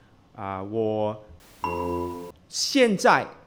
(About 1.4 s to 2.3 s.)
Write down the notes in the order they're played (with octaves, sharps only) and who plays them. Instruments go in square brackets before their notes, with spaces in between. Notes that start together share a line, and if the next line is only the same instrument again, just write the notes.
[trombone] F2 [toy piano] B5